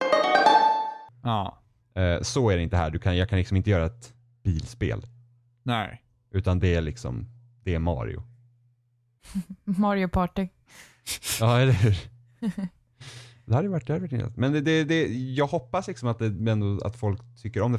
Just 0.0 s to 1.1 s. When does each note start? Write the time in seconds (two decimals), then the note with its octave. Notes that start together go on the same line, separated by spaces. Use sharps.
0.01 C5
0.12 D#5
0.24 F#4
0.35 G5
0.46 A5